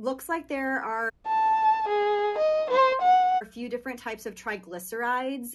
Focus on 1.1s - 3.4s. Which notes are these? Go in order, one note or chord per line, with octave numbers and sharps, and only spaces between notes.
A5
G#4
D#5
C5
F#5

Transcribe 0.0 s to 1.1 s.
looks like there are